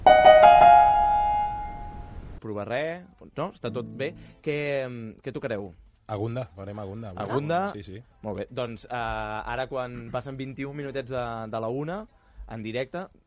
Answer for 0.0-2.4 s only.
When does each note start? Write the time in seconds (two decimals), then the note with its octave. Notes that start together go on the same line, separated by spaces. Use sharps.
0.06 D#5 F#5
0.25 D#5 F#5
0.43 F5 G#5
0.61 F5 G#5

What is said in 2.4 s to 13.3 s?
provar res, no? Està tot bé. Què, què tocareu? Agunda, farem Agunda. Agunda. Sí, sí. Molt bé. Doncs uh, ara quan passen 21 minutets de, de la una, en directe,